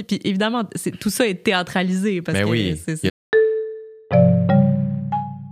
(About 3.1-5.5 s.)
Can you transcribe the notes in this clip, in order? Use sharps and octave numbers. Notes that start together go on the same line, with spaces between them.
A4
G#2 C3 F3 D5
C#3 G3
G#5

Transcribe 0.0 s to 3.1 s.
Puis évidemment, c'est- tout ça est théâtralisé parce Mais que Ben oui, c'est il y